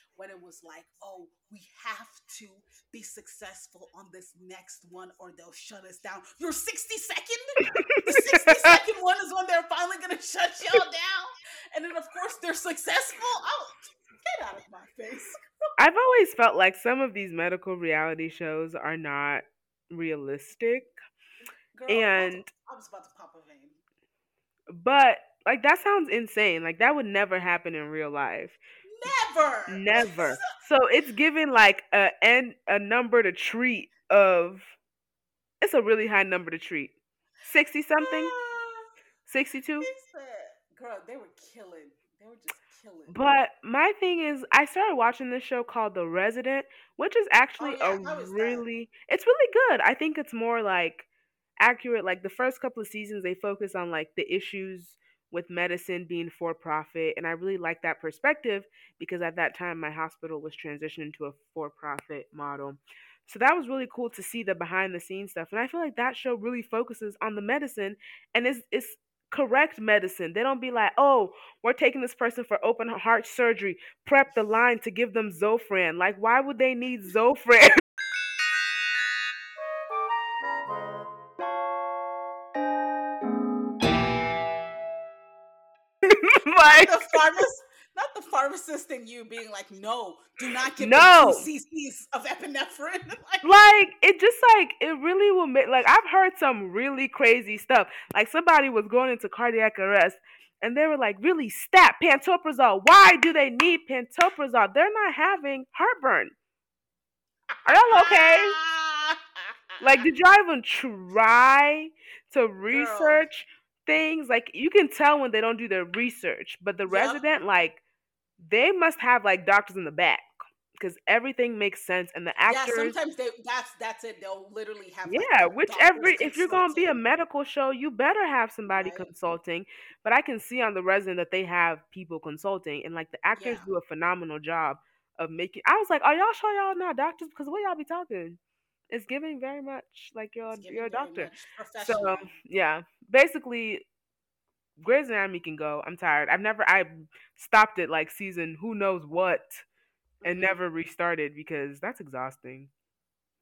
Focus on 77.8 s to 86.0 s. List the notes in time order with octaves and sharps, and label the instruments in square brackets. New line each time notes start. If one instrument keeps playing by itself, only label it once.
[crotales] G6 G#6 C7
F#6 C#7 E7
D#6 F#6 A#6 C#7 D#7 F7
F#6 G6 B6 F7
G#6 A6
[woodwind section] C#5 D#5
A4 G5 D6
A#5
E2 C#4 A#5 B5
F2 C#3 G#3 C6
[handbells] F4 C#5 F5 A5 C#6
D4 C5 D#5 G#5 A#6
A3 B3 C#4 G#4
[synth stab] B1 E2 A#2 [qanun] G4 A5 B5 [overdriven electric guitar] E5 G#5